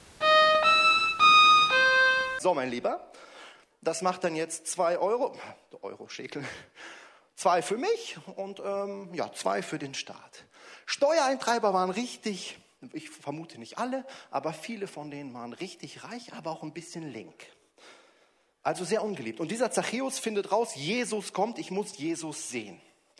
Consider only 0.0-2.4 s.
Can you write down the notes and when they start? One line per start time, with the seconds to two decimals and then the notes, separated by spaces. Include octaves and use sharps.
0.22 D#5
0.64 E6
1.20 D#6
1.72 C5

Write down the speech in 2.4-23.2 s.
so mein Lieber, das macht dann jetzt zwei Euro, Euro, Schäkel, zwei für mich und ähm, ja, zwei für den Staat. Steuereintreiber waren richtig ich vermute nicht alle, aber viele von denen waren richtig reich, aber auch ein bisschen link. Also sehr ungeliebt. Und dieser Zachäus findet raus, Jesus kommt, ich muss Jesus sehen.